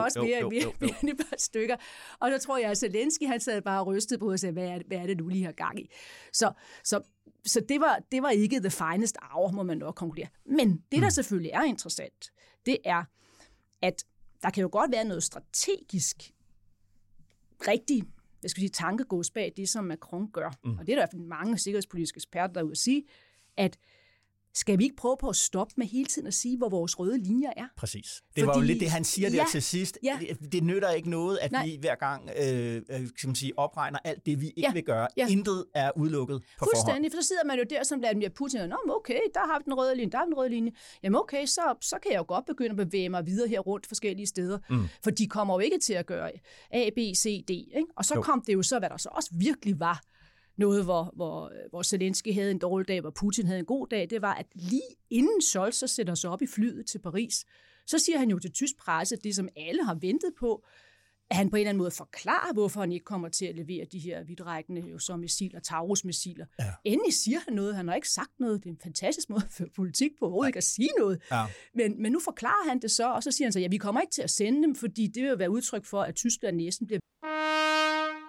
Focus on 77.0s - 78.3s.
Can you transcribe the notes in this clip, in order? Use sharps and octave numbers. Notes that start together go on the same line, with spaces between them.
D#4